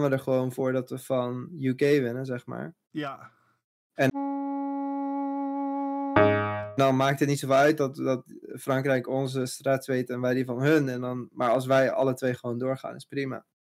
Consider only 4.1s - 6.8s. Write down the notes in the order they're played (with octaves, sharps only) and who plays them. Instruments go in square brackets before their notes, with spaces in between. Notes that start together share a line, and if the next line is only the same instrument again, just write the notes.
[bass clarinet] C#4
[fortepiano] G#2